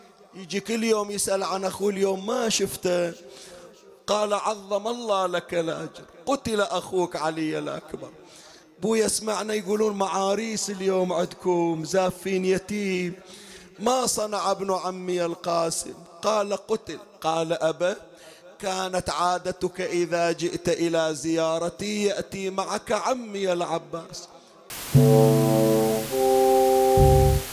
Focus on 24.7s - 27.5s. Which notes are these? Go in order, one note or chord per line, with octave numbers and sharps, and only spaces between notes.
A2 C#3 B3
C4 G4
G1 C#2